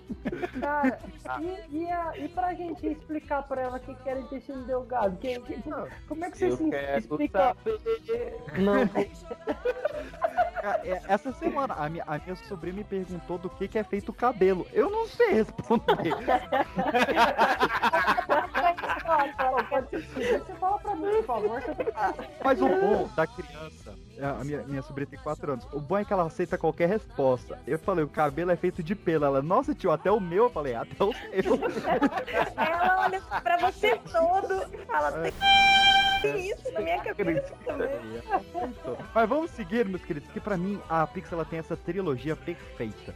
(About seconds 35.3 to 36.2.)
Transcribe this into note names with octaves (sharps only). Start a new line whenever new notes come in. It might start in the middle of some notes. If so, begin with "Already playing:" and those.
G5